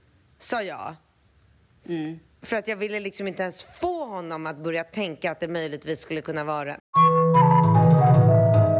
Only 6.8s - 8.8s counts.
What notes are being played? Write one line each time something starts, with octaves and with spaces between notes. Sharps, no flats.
E3 C#6
C#3 B5
A5
B5
A2
B2 G#5
E3
D#3
C#3 F#5
B2
A2
E5
G#2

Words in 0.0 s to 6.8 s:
sa jag. Mm. För att jag ville liksom inte ens få honom att börja tänka att det möjligtvis skulle kunna vara...